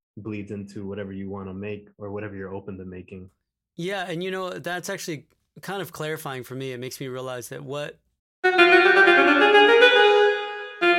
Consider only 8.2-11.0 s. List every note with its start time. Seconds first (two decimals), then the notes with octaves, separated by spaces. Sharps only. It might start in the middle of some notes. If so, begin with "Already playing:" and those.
8.44 F#4
8.58 F4
8.72 F#4
8.85 G4
8.96 G4
9.07 F4
9.17 C#4
9.27 D4
9.41 G#4
9.54 G#4
9.68 A#4
9.82 B4
9.96 G#4
10.82 F4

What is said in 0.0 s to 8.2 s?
bleeds into whatever you want to make or whatever you're open to making. Yeah, and you know that's actually kind of clarifying for me. It makes me realize that what